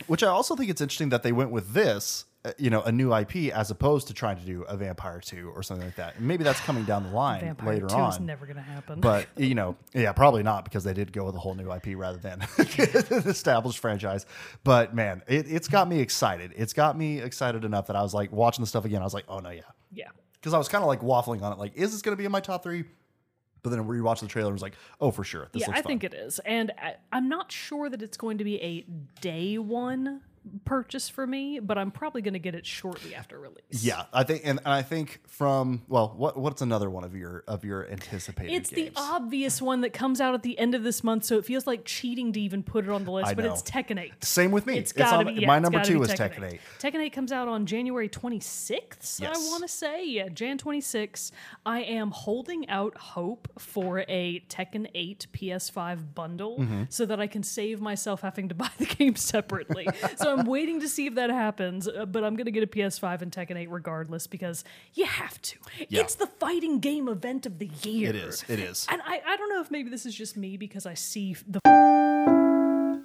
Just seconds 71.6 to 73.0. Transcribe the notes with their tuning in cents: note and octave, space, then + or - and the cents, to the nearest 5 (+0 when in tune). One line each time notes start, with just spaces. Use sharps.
D4 +15 G5 +0
C#4 +0 E4 +5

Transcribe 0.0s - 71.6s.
Which I also think it's interesting that they went with this, Uh, you know, a new IP as opposed to trying to do a Vampire 2 or something like that. And maybe that's coming down the line Vampire later 2 is on. never going to happen. but, you know, yeah, probably not because they did go with a whole new IP rather than an established franchise. But man, it, it's got me excited. It's got me excited enough that I was like watching the stuff again. I was like, oh no, yeah. yeah. Because I was kind of like waffling on it, like, is this going to be in my top three? But then we rewatched the trailer and was like, oh, for sure. This Yeah, I fun. think it is. And I, I'm not sure that it's going to be a day one purchase for me, but I'm probably going to get it shortly after release. Yeah, I think, and, and I think from well, what what's another one of your of your anticipated? It's games? the obvious one that comes out at the end of this month, so it feels like cheating to even put it on the list, but it's Tekken 8. Same with me. It's got to on- be. Yeah, my number two is Tekken 8. Tekken 8 comes out on January 26th, I want to say. Yeah, Jan 26. I am holding out hope for a Tekken 8 PS5 bundle Mm-hmm. so that I can save myself having to buy the game separately. so I'm waiting to see if that happens, uh, but I'm going to get a PS5 and Tekken 8 regardless because you have to. Yeah. It's the fighting game event of the year. It is. It is. And I, I don't know if maybe this is just me because I see the